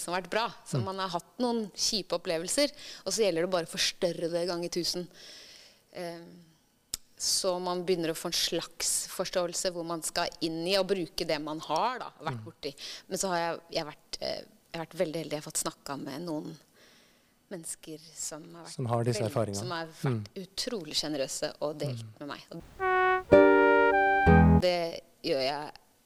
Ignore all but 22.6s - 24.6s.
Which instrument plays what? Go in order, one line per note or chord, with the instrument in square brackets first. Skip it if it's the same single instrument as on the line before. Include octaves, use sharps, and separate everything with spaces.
[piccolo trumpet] F#4
[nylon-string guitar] D4 G4 D5 [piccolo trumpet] A#4
[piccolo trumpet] G5
[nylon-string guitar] E2 G#3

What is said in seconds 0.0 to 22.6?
som har vært bra. Så man har hatt noen kjipe opplevelser, og så gjelder det bare å forstørre det ganger tusen. Em, så man begynner å få en slags forståelse hvor man skal inn i og bruke det man har da, vært borti. Men så har jeg, jeg, vært, eh, jeg har vært veldig heldig. Jeg har fått snakka med noen mennesker som har vært, Som har disse veldig- Som har vært utrolig sjenerøse og delt med meg. Og